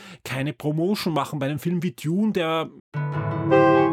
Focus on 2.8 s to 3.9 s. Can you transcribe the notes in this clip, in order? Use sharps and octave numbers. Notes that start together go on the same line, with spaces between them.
D3 B3
G#1 F#2 A2
E4
G4 C5
G#5 C#6